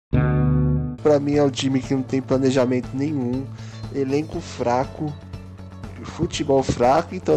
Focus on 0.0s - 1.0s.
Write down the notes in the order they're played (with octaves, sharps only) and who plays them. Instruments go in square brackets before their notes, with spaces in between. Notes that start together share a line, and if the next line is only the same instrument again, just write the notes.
[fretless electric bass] D2 B2 D3